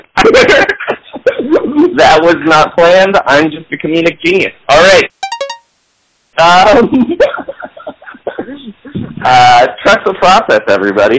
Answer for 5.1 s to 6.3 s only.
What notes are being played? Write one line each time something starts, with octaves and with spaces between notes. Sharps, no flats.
G5
A#5
C#5
A#5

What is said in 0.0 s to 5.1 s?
that was not planned. I'm just a comedic genius. All right.